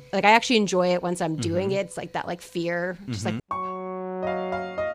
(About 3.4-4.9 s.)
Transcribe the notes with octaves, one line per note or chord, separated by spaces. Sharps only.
F#3 C#6
D#5
F5
F5
D#5